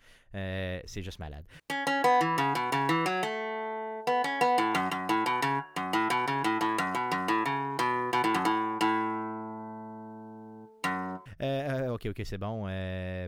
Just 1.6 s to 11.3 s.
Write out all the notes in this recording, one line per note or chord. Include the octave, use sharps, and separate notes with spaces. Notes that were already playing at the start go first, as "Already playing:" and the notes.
C#4
C#4
B3
E3
C#3
B2
C#3
E3
F#3
A3
B3
C#4
B3
A2
F#2
F#2
A2
B2
C#3
F#2
A2
B2
C#3
A2
A2
F#2
B2
F#2
A2
C#3
B2
B2
A2
F#2
A2
A2
F#2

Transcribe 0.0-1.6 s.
Euh, c'est juste malade.